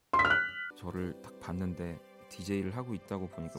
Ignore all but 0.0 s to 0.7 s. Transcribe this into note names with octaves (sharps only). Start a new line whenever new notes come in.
C6
B6
F6
F#6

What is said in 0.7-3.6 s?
저를 딱 봤는데 DJ를 하고 있다고 보니까